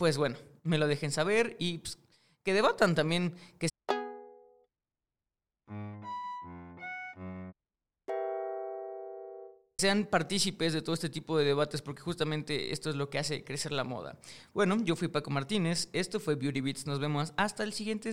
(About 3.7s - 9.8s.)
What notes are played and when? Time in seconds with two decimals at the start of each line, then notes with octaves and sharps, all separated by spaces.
3.89 B3 G#4
5.67 G#2
6.04 B5
6.43 F2
6.80 F#5
7.17 F#2
8.08 G4 A#4 B4 E5 G5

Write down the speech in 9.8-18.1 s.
sean partícipes de todo este tipo de debates, porque justamente esto es lo que hace crecer la moda. Bueno, yo fui Paco Martínez, esto fue Beauty Beats, nos vemos hasta el siguiente